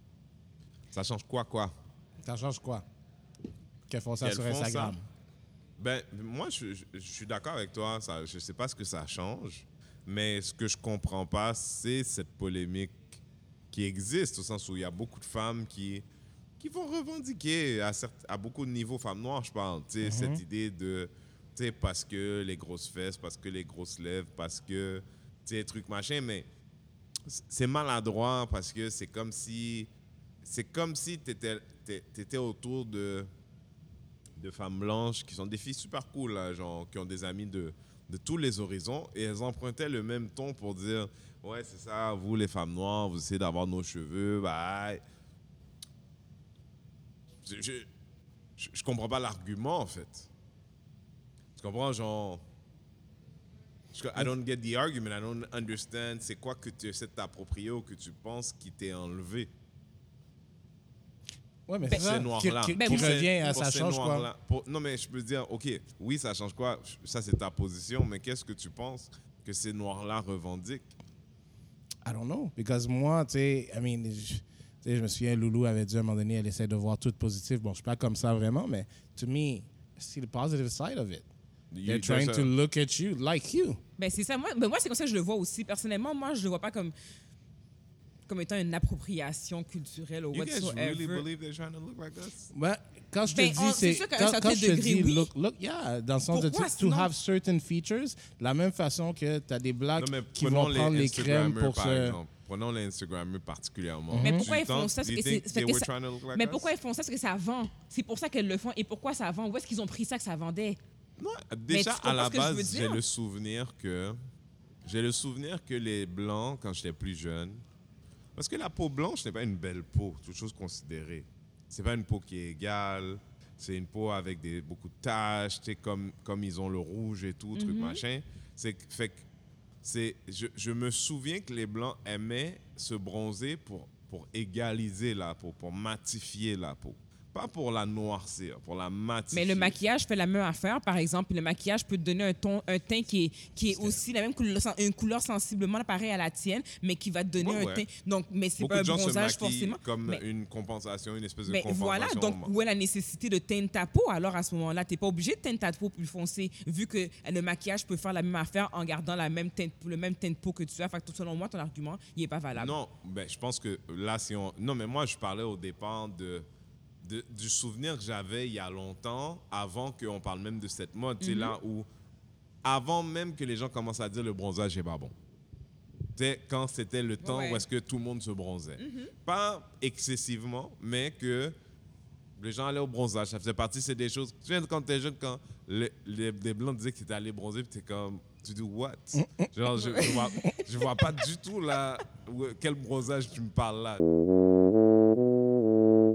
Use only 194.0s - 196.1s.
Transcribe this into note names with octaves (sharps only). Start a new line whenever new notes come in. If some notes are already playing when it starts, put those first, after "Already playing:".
Already playing: E2
F#2
A2
B2
A2